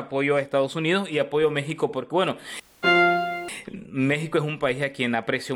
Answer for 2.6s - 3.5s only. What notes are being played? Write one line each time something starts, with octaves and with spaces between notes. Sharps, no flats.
F3 F4 F5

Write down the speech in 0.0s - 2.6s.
apoyo a Estados Unidos y apoyo a México porque, bueno,